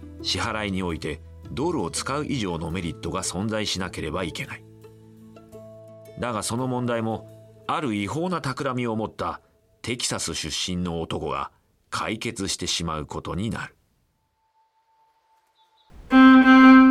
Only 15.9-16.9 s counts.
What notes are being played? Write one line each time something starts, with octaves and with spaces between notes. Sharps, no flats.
C4
C4